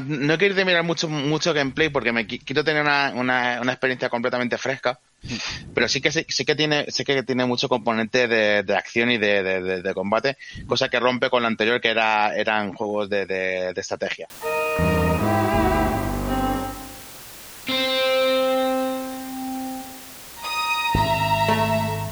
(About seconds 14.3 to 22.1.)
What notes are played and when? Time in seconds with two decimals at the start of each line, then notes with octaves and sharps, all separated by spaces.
14.43 A#4 D#5
14.79 E2 G2
15.21 G#2 E4 G4
15.53 G1 D2
15.95 G1
16.28 C4
17.69 C4 C5
20.43 A#5 D#6
20.94 G#1 E5
21.48 A3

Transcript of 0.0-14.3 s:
No quiero ir de mirar mucho, mucho gameplay porque me qui- quiero tener una, una, una experiencia completamente fresca. Pero sí que sí, sí que tiene, sí que tiene mucho componente de, de acción y de, de- combate, cosa que rompe con lo anterior que era, eran juegos de, de- de estrategia.